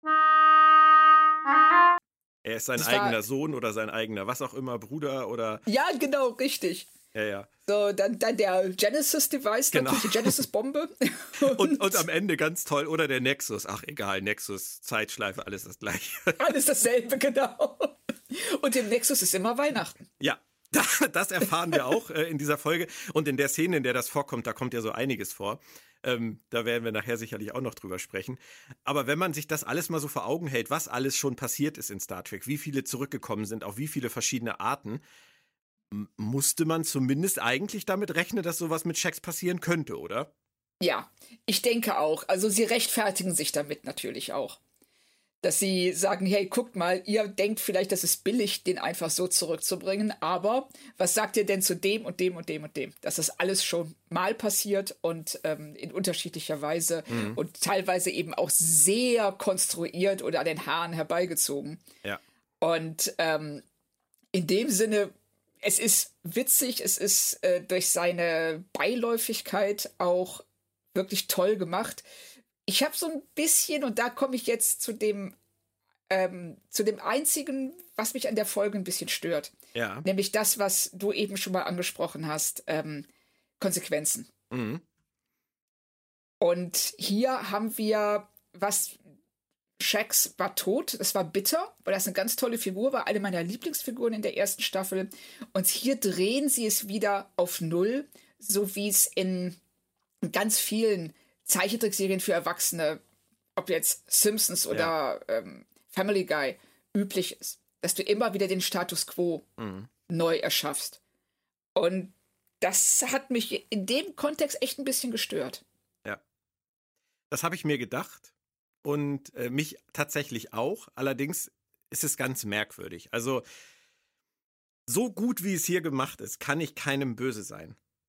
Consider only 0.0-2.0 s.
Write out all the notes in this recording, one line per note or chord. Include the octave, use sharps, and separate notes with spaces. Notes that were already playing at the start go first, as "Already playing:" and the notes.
D#4
C#4
D#4
F4